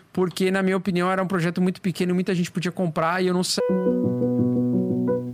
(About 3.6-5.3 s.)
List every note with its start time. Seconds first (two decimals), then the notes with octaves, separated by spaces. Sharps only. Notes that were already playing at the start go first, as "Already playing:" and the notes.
Already playing: B4
3.69 F#3
3.86 B3
4.04 B2
4.21 B3
4.39 B2
4.56 B3
4.73 F#3
4.90 B2
5.08 B3 B4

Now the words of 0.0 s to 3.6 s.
porque, na minha opinião, era um projeto muito pequeno, muita gente podia comprar e eu não,